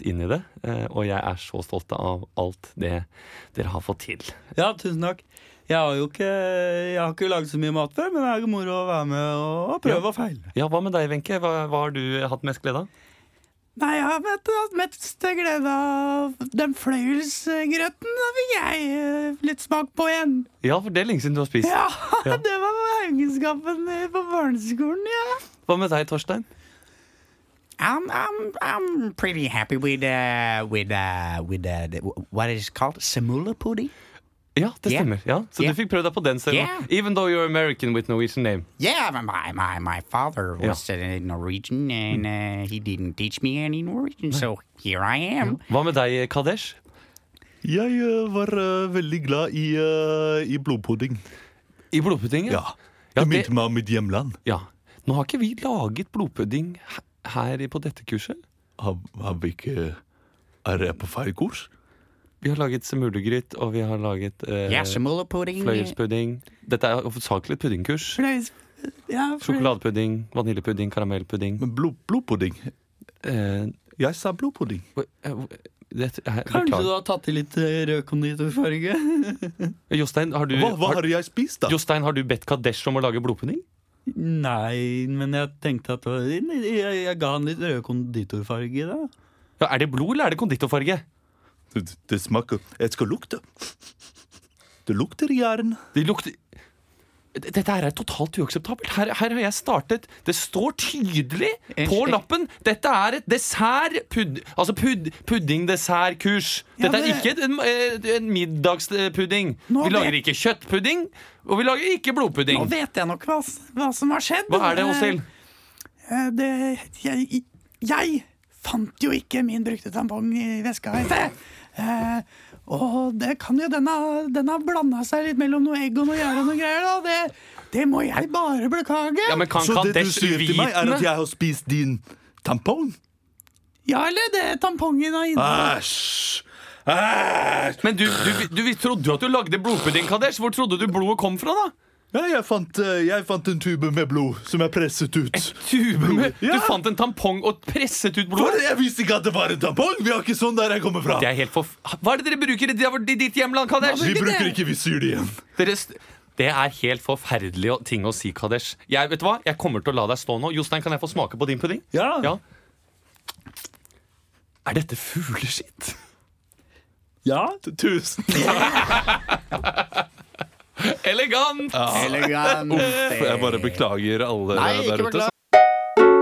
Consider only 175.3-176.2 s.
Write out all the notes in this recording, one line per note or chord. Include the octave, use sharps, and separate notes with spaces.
D#5 F#5
C#4 F#4 A4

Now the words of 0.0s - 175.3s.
inn i det. Eh, og jeg er så stolt av alt det dere har fått til. Ja, tusen takk. Jeg har jo ikke, jeg har ikke laget så mye mat før, men det er moro å være med og prøve og feile. Ja, hva med deg, Wenche? Hva, hva har du hatt mest glede av? Nei, jeg har hatt mest glede av den fløyelsgrøten. Da fikk jeg eh, litt smak på igjen. Ja, for det er lenge siden du har spist. Ja, Ja. det var haugenskapen eh, på barneskolen, ja. Hva med deg, Torstein? I'm I'm I'm pretty happy with uh with uh with uh the, what is called semula pudding. Ja, det Yeah. stemmer. Ja, Så Yeah. du fikk prøvd deg på den selv? Yeah. Even though you're American with Norwegian name. Yeah, my my my father was ja. Norwegian and uh, he didn't teach me any Norwegian, so here I am. Hva med deg, Kadesh? Jeg uh, var uh, veldig glad i, eh, i blodpudding. I blodpudding? Ja. Ja, Det det- minte meg om mitt hjemland. Ja. Nå har ikke vi laget blodpudding her på dette kurset. Har, har vi ikke Er jeg på feil kurs? Vi har laget semulegryt, og vi har laget eh, pudding. fløyelspudding. Dette er hovedsakelig et puddingkurs. Fløyels... Ja, fløy- Sjokoladepudding, vaniljepudding, karamellpudding. Men blod, blodpudding? Eh, Jeg sa blodpudding. eh, eh, Kanskje du har tatt i litt eh, rød konditorfarge? Jostein, har du, Hva, hva har, har jeg spist, da? Jostein, har du bedt Kadesh om å lage blodpudding? Nei, men jeg tenkte at jeg, jeg ga han litt rød konditorfarge, da. Ja, Er det blod, eller er det konditorfarge? Det, det smaker Jeg skal lukte. Det lukter jern. Det lukter Dette her er totalt uakseptabelt. Her, her har jeg startet Det står tydelig på lappen! Dette er et dessert... Pud, altså pud, pudding-dessert-kurs. Dette er ikke en, en, en middagspudding. Vi lager ikke kjøttpudding, og vi lager ikke blodpudding. Nå vet jeg nok hva, hva som har skjedd. Hva er det, Åshild? Eh, Det jeg, jeg fant jo ikke min brukte tampong i veska i sted. Eh, og det kan jo Den har, den blanda seg litt mellom noe egg og noe gjær og noe greier. Da. Det, det må jeg bare beklage. Ja, men kan Så det du sier til meg, er at jeg har spist din tampong? Ja, eller det tampongen har inne. Æsj! Æsj! Men du, du, du, vi trodde jo at du lagde blodpudding, Kadesh. Hvor trodde du blodet kom fra, da? Ja, jeg fant, eh, jeg fant en tube med blod som jeg presset ut. Tube med, Ja. Du fant en tampong og presset ut blod? jeg visste ikke at det var en tampong! Vi har ikke sånn der jeg kommer fra. Det er helt for... Hva er det dere bruker i ditt hjemland, Kadesh? Vi bruker ikke vi syr det igjen. Deres... det er helt forferdelig ting å si, Kadesh. Jeg, vet du hva? jeg kommer til å la deg stå nå. Jostein, kan jeg få smake på din pudding? Ja. Ja. Er dette fugleskitt? Ja. Tusen Elegant! Elegant. Jeg bare beklager alle Nei, der ute beklag.